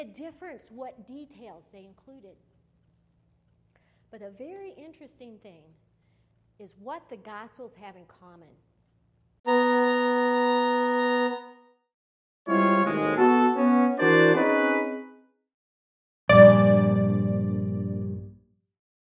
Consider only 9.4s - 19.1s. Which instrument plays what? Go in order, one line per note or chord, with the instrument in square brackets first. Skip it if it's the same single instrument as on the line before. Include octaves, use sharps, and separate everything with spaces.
[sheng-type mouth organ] B3 A#5
[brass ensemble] G3 G#3 C4 E4 F4 C#5
G#1 D#2 A2 C3 G#3
B3 F#4 A4
B3 C#4
E3 D4 F#4 A#4 C5 D5
C4 C#4 D#4 G#4 B4
[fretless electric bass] A#1 G2 [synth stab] D5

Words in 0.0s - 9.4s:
a difference what details they included. But a very interesting thing is what the Gospels have in common.